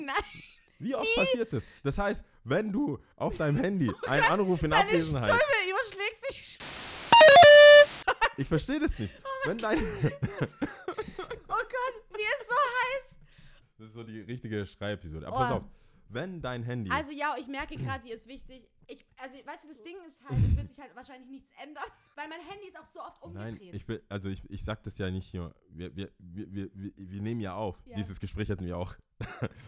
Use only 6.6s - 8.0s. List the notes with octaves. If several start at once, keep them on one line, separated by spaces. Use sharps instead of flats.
A#5
D#5
C#5
F5
D5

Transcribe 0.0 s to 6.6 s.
Nein. Wie oft passiert das? Das heißt, wenn du auf deinem Handy einen Anruf in Deine Abwesenheit, Stimme überschlägt sich